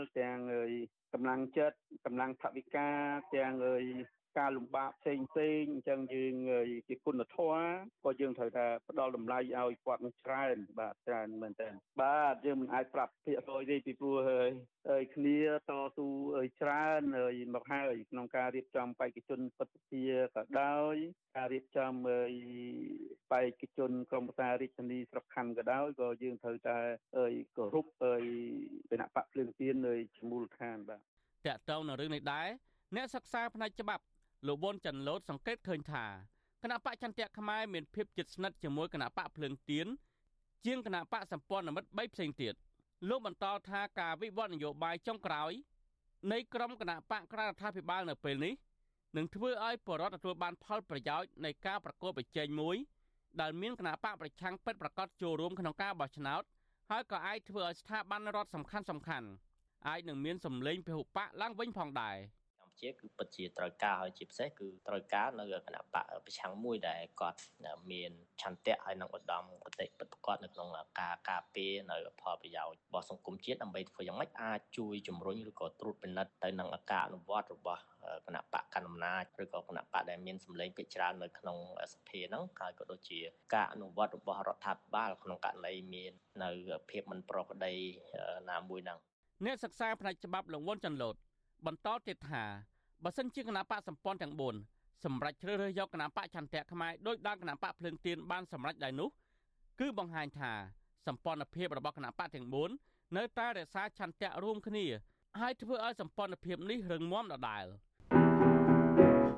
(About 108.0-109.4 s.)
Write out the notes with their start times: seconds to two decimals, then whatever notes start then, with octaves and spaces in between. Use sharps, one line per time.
108.11 E2 C3 E3
108.40 E2 C3 E3
108.68 E2 C3 E3
108.97 C#2 B2 G#3 C#4 E4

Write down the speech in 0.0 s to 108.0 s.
ទាំងអើយកម្លាំងចិត្តកម្លាំងថវិកាទាំងអើយការលំបាកផ្សេងផ្សេងអញ្ចឹងយើងជាគុណធម៌ក៏យើងត្រូវថាផ្ដល់តម្លៃឲ្យគាត់នឹងច្រើនបាទច្រើនមែនតើបាទយើងមិនអាចប្រាប់ភាគរយទេពីព្រោះហើយហើយគ្នាតស៊ូច្រើនហើយមកហើយក្នុងការរៀបចំបេក្ខជនពិតជាក៏ដោយការរៀបចំបេក្ខជនក្រុមប្រឹក្សារាជធានីស្រុកខណ្ឌក៏ដោយក៏យើងត្រូវតែគោរពគណៈបកភ្លើងទៀននៅឈ្មោះឋានបាទតកតងនៅរឿងនេះដែរអ្នកសិក្សាផ្នែកច្បាប់លោកវុនច័ន្ទលូតសង្កេតឃើញថាគណៈបកចន្ទៈខ្មែរមានភាពជិតស្និទ្ធជាមួយគណៈបកភ្លើងទៀន ជាងគណៈបកសម្ព័ន្ធមិត្ត3ផ្សេងទៀត លោកបន្តថាការវិវត្តនយោបាយចុងក្រោយនៃក្រុមគណៈបកក្រៅរដ្ឋាភិបាលនៅពេលនេះនឹងធ្វើឲ្យបរដ្ឋទទួលបានផលប្រយោជន៍នៃការប្រកួតប្រជែងមួយដែលមានគណៈបកប្រឆាំងពិតប្រាកដចូលរួមក្នុងការបោះឆ្នោតហើយក៏អាចធ្វើឲ្យស្ថាប័នរដ្ឋសំខាន់សំខាន់អាចនឹងមានសម្លេងពហុបកឡើងវិញផងដែរ។ជាគឺពិតជាត្រូវការហើយជាពិសេសគឺត្រូវការនៅគណៈបកប្រឆាំងមួយដែលគាត់មានឆន្ទៈហើយនឹងឧត្តមគតិពិតប្រកបនៅក្នុងការការពារនៅផលប្រយោជន៍របស់សង្គមជាតិដើម្បីធ្វើយ៉ាងម៉េចអាចជួយជំរុញឬក៏ត្រួតពិនិត្យទៅនឹងការអនុវត្តរបស់គណៈបកកណ្ដាលអំណាចឬក៏គណៈបកដែលមានសម្លេងពេជ្រច្រើននៅក្នុងសភាហ្នឹងហើយក៏ដូចជាការអនុវត្តរបស់រដ្ឋាភិបាលក្នុងករណីមាននៅភាពមិនប្រក្រតីណាមួយហ្នឹងអ្នកសិក្សាផ្នែកច្បាប់លង្វន់ចន្ទលូតបន្តទៀតថាបើសិនជាគណៈបកសម្ព័ន្ធទាំង 4សម្រាប់ជ្រើសរើសយកគណៈបកចន្ទៈខ្មែរដោយដល់គណៈបកភ្លើងទៀនបានសម្រេចដែរនោះ គឺបង្ហាញថាសម្ព័ន្ធភាពរបស់គណៈបកទាំង 4នៅតែរក្សាឆន្ទៈរួមគ្នា ហើយធ្វើឲ្យសម្ព័ន្ធភាពនេះរឹងមាំដដែល